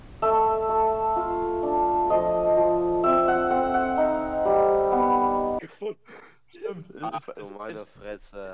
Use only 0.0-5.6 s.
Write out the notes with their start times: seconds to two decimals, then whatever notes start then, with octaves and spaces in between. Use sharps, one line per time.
0.22 A3 E5
0.69 A3
1.16 F4
1.63 D4
2.10 F3 D#5
2.57 F3
3.04 C4 E5
3.28 F#5
3.50 C4 F#5
3.74 F#5
3.97 D#4
4.45 G3
4.92 B3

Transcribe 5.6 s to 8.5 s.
gefunden. Stimmt, ich, Ach ich, du ich, meine ich, Fresse.